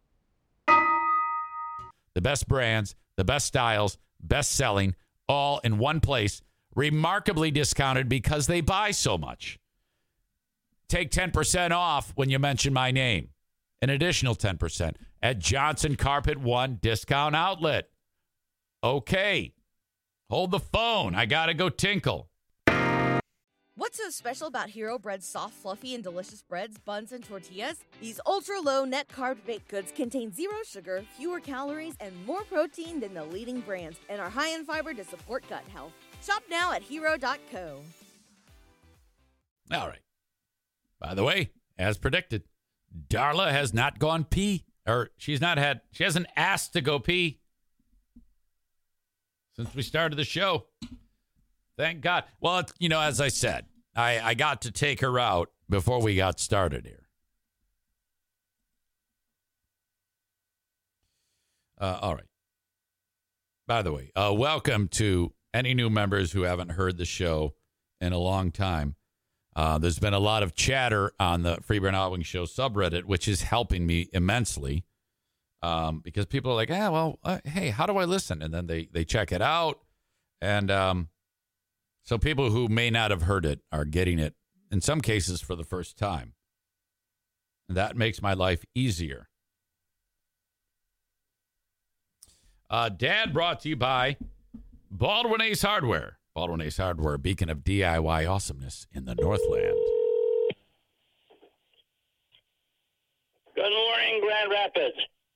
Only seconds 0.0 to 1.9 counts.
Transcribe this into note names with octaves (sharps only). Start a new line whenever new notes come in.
A#5 D#6 B6 D#7